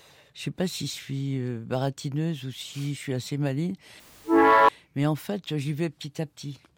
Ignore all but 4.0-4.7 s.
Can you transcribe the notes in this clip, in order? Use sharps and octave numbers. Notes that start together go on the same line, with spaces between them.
C#4 E4 A4